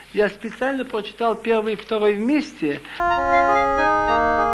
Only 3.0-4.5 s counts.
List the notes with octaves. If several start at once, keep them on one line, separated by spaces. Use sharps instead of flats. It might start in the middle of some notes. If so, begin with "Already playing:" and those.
Already playing: F4
A#5
C#4
F5
G#4
F5
D#4 G#5
A#3 A#5
G#4